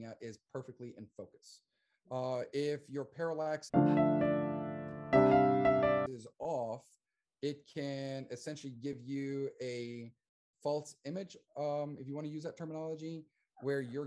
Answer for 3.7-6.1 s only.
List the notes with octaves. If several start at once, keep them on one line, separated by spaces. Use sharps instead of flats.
D3 F3 A3 D4 F5
E5
D5
C3 G3 D4 E5
F5
E5
D5